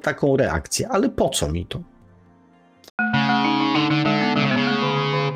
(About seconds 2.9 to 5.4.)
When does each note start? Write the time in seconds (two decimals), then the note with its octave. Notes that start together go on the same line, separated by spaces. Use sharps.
2.99 A3
3.13 C#3 A3
3.29 A3
3.45 D#4
3.60 D#4
3.75 D3 D#4
3.90 D3 D#4
4.05 D3 G#3
4.21 B3
4.36 D3 G#3
4.43 C#3
4.51 C3 B3
4.57 C#3
4.67 A3
4.82 D3
4.97 D3
5.13 D3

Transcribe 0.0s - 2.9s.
taką reakcję, ale po co mi to?